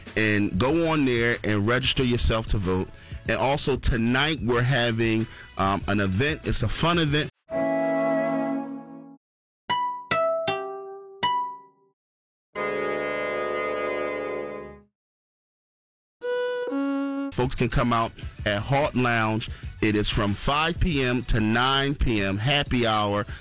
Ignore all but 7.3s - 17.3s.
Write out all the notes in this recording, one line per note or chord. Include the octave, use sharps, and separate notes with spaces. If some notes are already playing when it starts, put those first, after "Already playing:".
E3 A#3 C#4 E5
B5
E5
G4
B5
D2 B2 D3 G#3
B4
C#4